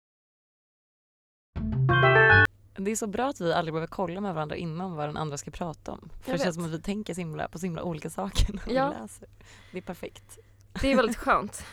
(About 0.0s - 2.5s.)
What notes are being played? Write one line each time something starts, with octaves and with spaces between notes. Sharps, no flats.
D#1 A3
C3
D#2 C3 F4 C#6 G6 G7
G4 E5
A4 A6 E7
G2 D4 G#5 F#6